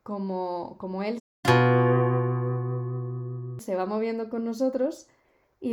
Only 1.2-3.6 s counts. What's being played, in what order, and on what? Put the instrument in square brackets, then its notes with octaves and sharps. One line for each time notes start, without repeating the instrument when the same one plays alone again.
[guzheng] B2 F4